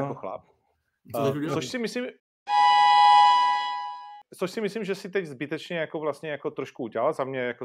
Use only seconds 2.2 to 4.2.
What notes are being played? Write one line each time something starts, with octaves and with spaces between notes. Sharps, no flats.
G#5 B5